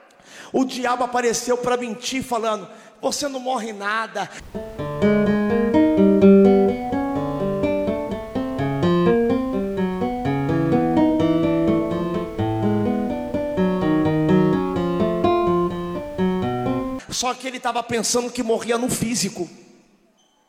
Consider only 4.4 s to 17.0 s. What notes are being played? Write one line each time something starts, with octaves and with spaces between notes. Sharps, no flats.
A3
D3
G#3
G#3
A#3
D#4
G3
G3
B3
B3
C#4
D3
G3
D4
A3
A3
C4
C#3
F3
A#3
C4
G3
F#3
B3
C#3
E3
B3
D#4
E3
D4
A3
F3
A3
A2
G#3
B3
D4
D4
F#3
D#3
D#3
F#3
C#4
F3
A3
F4
F3
F3
D4
F#3
B2
C4